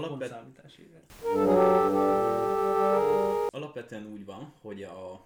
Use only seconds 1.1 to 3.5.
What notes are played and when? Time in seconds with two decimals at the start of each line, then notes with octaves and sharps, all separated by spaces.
1.24 G2 A#4
1.34 A4
1.40 F#3 G#4
1.54 G2 G4 A4
1.74 G2
1.91 G3 G4 A4
2.08 A#2
2.24 G3
2.41 G3
2.57 G3
2.75 G3
2.91 D3 G#4 A#4
3.08 G3